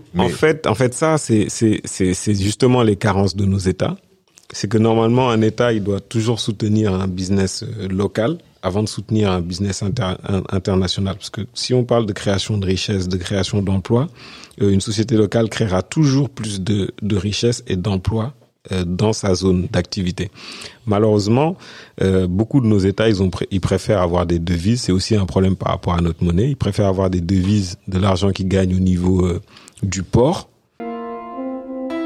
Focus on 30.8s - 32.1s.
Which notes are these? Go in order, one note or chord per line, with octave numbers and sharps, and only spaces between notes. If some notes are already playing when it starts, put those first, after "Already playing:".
Already playing: A#3 E4 F4
C4
C4
E4